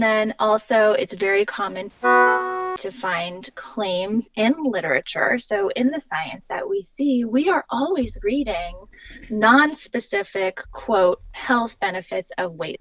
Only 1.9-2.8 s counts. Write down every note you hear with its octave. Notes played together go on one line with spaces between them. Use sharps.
B3 F#4 B4
A4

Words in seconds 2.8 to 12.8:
to find claims in literature. So, in the science that we see, we are always reading non specific, quote, health benefits of weight